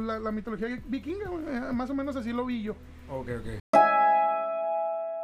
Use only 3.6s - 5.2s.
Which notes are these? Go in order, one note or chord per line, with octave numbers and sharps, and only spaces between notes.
E5 G#5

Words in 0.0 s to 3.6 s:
la, la mitología vikinga, güey. Eh, Más o menos así lo vi yo. Ok, ok.